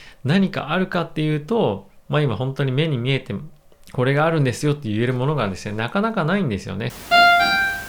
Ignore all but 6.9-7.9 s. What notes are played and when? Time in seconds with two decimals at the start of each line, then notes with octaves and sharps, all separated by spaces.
7.11 F5
7.40 G5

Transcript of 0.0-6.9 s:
何かあるかっていうと、まあ今本当に目に見えてこれがあるんですよって言えるものがですね、なかなかないんですよね。